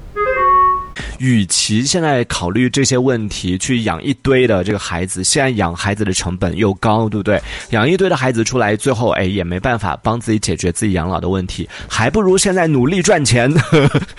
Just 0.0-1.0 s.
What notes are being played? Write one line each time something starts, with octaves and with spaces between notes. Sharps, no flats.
G#4
C5
F#4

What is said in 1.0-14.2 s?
与与其现在考虑这些问题，去养一堆的这个孩子，现在养孩子的成本又高，对不对？养一堆的孩子出来，最后哎也没办法帮自己解决自己养老的问题，还不如现在努力赚钱，呵 呵